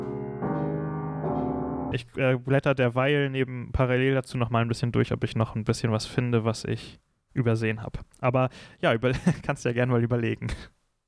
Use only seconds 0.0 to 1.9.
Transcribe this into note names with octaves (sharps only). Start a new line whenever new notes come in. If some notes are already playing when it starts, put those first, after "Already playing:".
Already playing: C#2 B2 G#3
E2 C3 D#3 G#3
E1 D2 C3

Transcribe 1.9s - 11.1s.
Klar. Ich äh, blätter derweil neben parallel dazu noch mal ein bisschen durch, ob ich noch ein bisschen was finde, was ich übersehen habe. Aber ja, über kannst ja gerne mal überlegen.